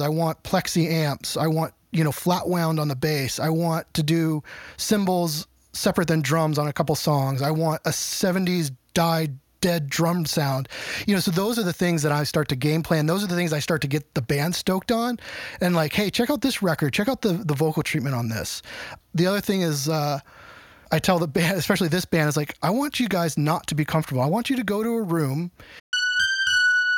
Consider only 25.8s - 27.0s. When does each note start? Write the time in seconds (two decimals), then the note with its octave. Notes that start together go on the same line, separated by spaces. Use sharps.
25.93 F#6
26.19 G6
26.47 F#6